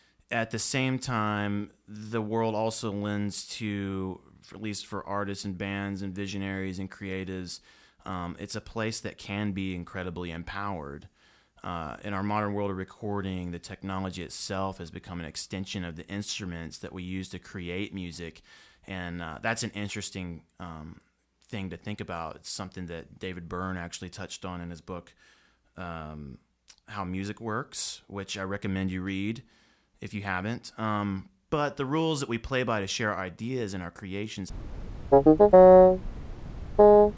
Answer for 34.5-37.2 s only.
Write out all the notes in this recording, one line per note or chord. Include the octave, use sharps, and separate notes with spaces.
C#3
D#3
G#3
F#3
G#3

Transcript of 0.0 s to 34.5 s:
at the same time the world also lends to at least for artists and bands and visionaries and creatives um, it's a place that can be incredibly empowered. Uh, in our modern world of recording, the technology itself has become an extension of the instruments that we use to create music, and uh, that's an interesting um, thing to think about. It's something that David Byrne actually touched on in his book, um, "How Music Works," which I recommend you read if you haven't. Um, but the rules that we play by to share our ideas and our creations